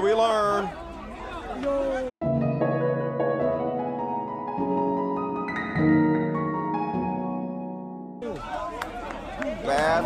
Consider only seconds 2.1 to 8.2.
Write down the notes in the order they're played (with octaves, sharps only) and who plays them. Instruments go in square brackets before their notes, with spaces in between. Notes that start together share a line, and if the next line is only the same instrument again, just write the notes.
[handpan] C#3 E3 A#3 E4 [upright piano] E5
[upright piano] D#5
C#5
B4
B4
C#5
[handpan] B3 E4 B4 D#5 [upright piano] E5
[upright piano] F#5
G#5
A#5
B5
G#5
[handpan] F#3 C#4 E4 G#4 [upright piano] A#5
[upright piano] A#5
B5
D#6
D#6
B6
A#6
[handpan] D#3 F#3 A#3 D#4 A#4 [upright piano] B6
[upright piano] A#6
C#6
A#5
G#5
[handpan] F#3 B3 F#4